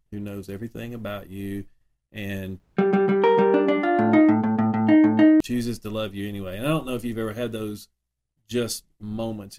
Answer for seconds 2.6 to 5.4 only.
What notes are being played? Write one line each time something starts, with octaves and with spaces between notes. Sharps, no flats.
G3
G3
G3
A#4
G3
D4
D4
F4
A2
D#4
A2
A2
A2
A2
D#4
A2
D#4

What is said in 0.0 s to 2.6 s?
who knows everything about you and